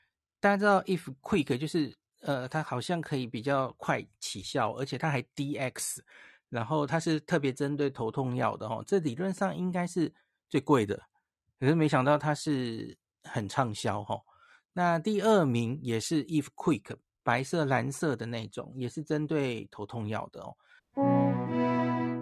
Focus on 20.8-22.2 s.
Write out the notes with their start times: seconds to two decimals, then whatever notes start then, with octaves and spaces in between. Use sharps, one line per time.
20.97 B2 F#3 B3 C#4
21.51 B2 B3 E4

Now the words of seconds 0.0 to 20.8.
大家知道 If Quick 就是呃，它好像可以比较快起效，而且它还 DX，然后它是特别针对头痛药的哦，这理论上应该是最贵的，可是没想到它是很畅销哈。那第二名也是 If Quick 白色蓝色的那种，也是针对头痛药的哦。